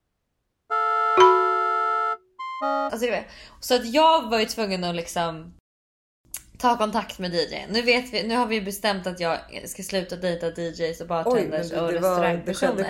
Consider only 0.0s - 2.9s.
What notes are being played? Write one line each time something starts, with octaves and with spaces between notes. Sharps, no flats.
A4 F5
F#4 B5
C6
C#4 D#5